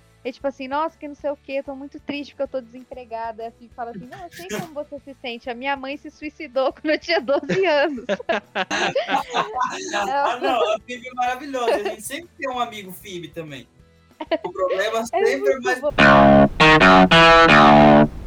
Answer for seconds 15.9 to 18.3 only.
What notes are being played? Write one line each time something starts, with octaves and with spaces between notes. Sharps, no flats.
C#2
D#3
F#2
E3
D2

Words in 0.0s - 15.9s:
E tipo assim, nossa, que não sei o que, tô muito triste porque eu tô desempregada. Aí a Phoebe fala assim, não, eu sei como você se sente. A minha mãe se suicidou quando eu tinha 12 anos. Ah, não, a Phoebe é maravilhosa. A gente sempre tem um amigo Phoebe também. O problema sempre é, mais bom.